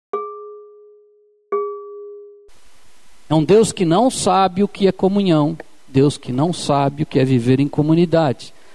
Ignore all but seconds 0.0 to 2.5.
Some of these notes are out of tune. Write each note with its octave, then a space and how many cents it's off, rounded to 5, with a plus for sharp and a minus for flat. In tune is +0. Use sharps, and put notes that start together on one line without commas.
G#4 +10
G#4 -25